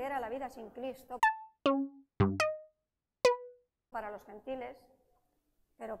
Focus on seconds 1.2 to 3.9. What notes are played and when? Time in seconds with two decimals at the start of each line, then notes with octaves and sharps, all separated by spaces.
1.23 A5
1.66 C#4
2.20 G2
2.40 D#5
3.25 B4